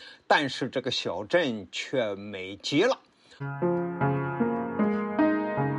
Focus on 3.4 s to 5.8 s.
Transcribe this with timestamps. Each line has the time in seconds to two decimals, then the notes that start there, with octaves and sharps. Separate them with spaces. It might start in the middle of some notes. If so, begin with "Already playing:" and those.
Already playing: C#3
3.62 F3
4.01 C#3
4.40 A#3
4.79 G#3
5.19 D#4
5.57 C#3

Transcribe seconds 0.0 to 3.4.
但是这个小镇却美极了。